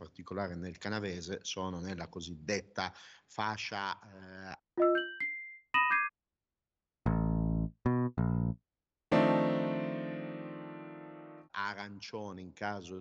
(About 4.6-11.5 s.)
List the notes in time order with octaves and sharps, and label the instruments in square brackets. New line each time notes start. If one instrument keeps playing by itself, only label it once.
[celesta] F4 D#5 E6
G6 F#7
C7
B5 D#6 A#6 D#7 E7 F#7
D6 G6 G#6 C7 D#7
[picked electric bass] A1
B2
A#1
[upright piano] D#3 F3 A3 C4 D4 D#4